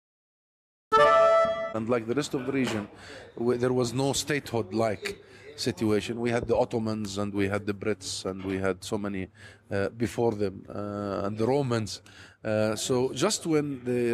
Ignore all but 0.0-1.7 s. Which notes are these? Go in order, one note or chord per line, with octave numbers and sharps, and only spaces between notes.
A4
D5
E5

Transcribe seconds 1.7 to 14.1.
And like the rest of the region, we, there was no statehood-like situation. We had the Ottomans, and we had the Brits, and we had so many uh, before them, uh, and the Romans. Uh, so just when the